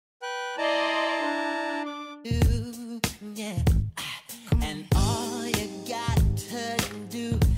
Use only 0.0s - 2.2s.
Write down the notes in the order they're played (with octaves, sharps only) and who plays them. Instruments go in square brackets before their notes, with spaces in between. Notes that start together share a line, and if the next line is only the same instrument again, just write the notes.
[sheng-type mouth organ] B4 G5 F#6
[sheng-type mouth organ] E4 A5 A#5 [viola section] D5 D#5 C6
[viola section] D4
[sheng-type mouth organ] D6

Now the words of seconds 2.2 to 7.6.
Yeah. And all you got to do